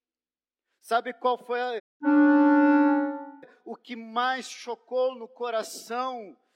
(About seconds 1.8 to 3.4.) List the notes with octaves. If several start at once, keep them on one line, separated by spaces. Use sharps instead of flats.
C#4 D4